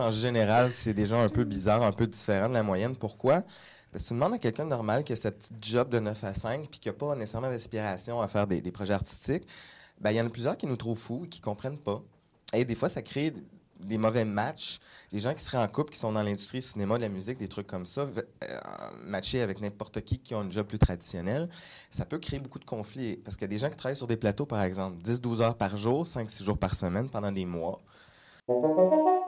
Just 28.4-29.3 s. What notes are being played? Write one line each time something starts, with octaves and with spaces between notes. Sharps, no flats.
B2
D#3
F#3
D#4
F#4